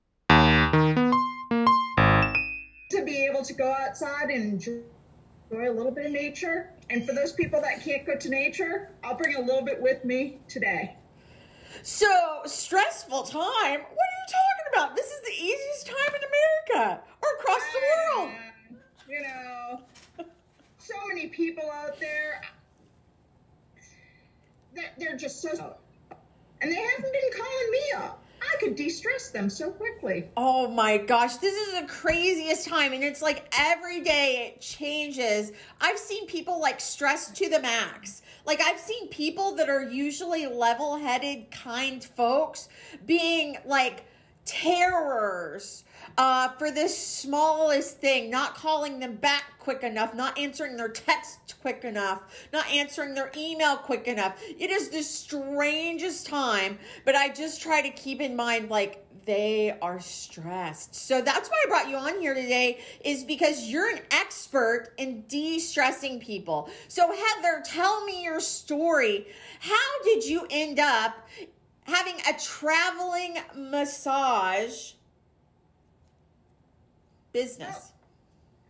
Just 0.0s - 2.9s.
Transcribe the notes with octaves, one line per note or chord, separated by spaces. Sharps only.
D#2
D#3
B3
C6
A#3
C6
G#1
E7
D#7